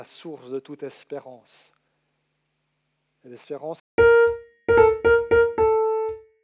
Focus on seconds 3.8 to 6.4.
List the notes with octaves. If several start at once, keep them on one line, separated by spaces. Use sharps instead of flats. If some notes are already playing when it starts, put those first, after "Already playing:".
A#4
A#4
A4
A#4
A#4
A4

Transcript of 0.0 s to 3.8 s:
source de toute espérance. L'espérance,